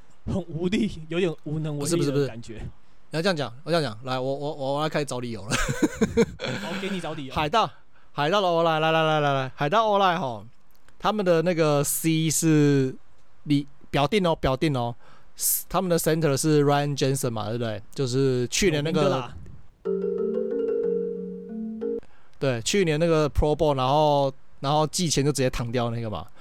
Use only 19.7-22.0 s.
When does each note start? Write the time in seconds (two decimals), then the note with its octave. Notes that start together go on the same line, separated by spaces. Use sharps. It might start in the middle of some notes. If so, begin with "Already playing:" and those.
19.85 F#3 G4 A4
20.02 G#4 A#4
20.18 A3 G4 A4
20.34 A4 B4
20.51 C#4 A#4
20.59 A4
20.68 G#4 A#4
20.83 F#3 G#4 A#4
21.16 F#3
21.49 A3
21.81 C#4 G#4 A#4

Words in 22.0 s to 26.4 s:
对，去年那个 Pro Bowl，然后然后季前就直接躺掉那个嘛。